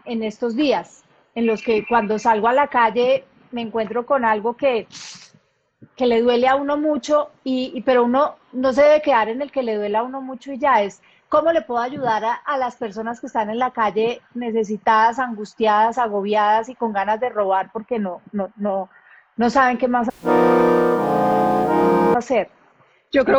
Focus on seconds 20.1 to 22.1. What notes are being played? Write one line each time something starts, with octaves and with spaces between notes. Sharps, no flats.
F3 B3 D#4 A#4 D5
F2 D3 F3 G#3 D#4
F#2 F3 G#3 D#4 A#4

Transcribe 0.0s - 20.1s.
estos días, en los que cuando salgo a la calle me encuentro con algo que, que le duele a uno mucho, y, pero uno no se debe quedar en el que le duele a uno mucho y ya es ¿Cómo le puedo ayudar a, las personas que están en la calle necesitadas, angustiadas, agobiadas y con ganas de robar porque no, no, no, no saben qué más